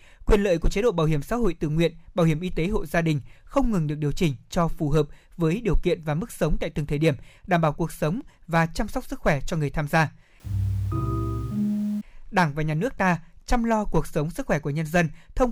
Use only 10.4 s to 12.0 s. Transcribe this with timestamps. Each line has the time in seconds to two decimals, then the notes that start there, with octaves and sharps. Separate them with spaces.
10.45 B1 G2
10.92 B1 A2 C3 E4 D#6
11.51 G#3